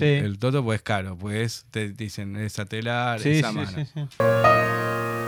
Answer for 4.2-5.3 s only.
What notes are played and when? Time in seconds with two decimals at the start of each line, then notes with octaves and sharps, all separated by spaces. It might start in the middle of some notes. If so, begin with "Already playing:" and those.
Already playing: A#2 C#5
4.44 D#5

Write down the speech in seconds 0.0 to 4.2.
el toto, pues es caro, pues te dicen es a telar, Sí, es sí, a mano.